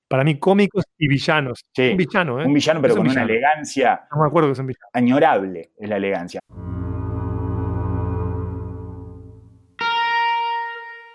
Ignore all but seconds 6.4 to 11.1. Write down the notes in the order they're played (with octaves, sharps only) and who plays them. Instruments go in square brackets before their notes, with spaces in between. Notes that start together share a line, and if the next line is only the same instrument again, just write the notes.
[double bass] A1 F2
[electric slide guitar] A#4